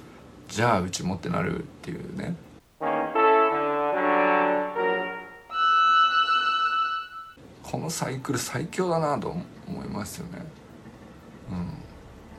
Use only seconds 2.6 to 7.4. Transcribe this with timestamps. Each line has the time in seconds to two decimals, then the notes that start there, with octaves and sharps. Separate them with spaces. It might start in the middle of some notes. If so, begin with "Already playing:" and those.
2.81 E2 D#3 A#3 C#4
3.15 C#4 E4 A4
3.50 D3
3.92 D3 F#3 G3 C#4 D4
4.76 A#1 F#3 A#4
5.52 E6 F#6